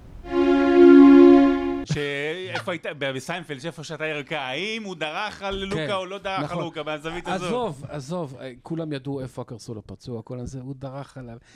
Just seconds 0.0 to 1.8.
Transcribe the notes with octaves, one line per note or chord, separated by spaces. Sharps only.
C#4 F4